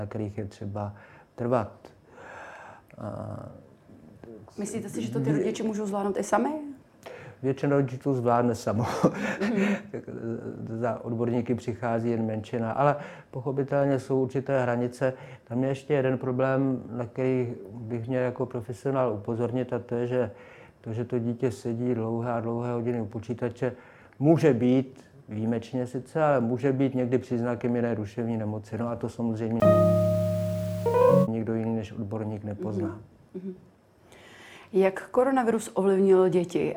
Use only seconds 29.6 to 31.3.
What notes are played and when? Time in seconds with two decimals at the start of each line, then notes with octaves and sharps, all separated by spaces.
29.62 G#2 F3 D#5
30.86 A#4
30.94 B4
31.01 C5
31.09 C#3 F#3 C#5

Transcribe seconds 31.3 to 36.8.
nikdo jiný než odborník nepozná. Mm-hmm. Jak koronavirus ovlivnil děti